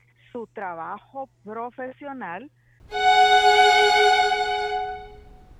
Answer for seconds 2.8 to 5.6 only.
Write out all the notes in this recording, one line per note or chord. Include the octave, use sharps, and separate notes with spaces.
G#4 F#5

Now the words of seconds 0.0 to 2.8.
su trabajo profesional,